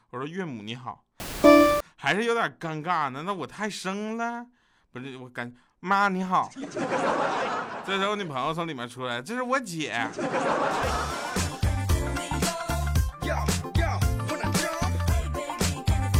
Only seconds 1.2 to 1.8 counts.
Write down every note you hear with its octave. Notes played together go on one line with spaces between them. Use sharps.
D4 E4 D5